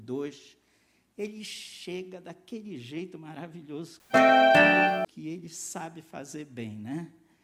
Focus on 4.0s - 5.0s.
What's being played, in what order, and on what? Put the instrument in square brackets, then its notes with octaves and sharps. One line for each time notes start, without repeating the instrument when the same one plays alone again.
[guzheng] A3 F#4 D#5 [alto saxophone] C4 [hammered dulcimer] E5 [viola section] G5
[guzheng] F#3 B5 [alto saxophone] D4